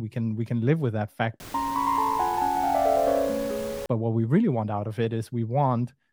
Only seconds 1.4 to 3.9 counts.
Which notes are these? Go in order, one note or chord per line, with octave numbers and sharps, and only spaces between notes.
C#4 A#5 C6
C#4 B5 C#6
A#5 C6
A4 A5 B5
F4 F#5 G#5
A5
C#4 F#5 G#5
F#5
C#4 F5 G5
D5 E5
F5
A4 D5 E5
C5
C#4 B4 C#5
A3
G#4